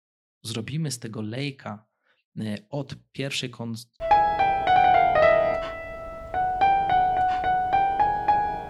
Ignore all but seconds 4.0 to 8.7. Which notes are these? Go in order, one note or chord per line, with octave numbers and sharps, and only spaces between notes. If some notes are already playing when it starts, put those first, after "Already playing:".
Already playing: E5
G#5
G5
F#5
G5
F#5
F5
D#5
E5
F#5
G5
F#5
F#5
F#5
G5
G#5
G#5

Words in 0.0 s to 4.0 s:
zrobimy z tego lejka od pierwszej